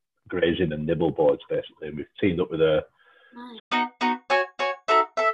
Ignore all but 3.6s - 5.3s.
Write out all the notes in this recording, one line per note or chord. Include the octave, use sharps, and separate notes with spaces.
B3 D#4 F#4
B3 D#4 F#4
F#4 C#5 G#5
F#4 C#5 G#5
D#4 F#4 A4 E5
A4 E5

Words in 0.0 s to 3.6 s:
grazing and nibble boards basically. And we've teamed up with her. Nice.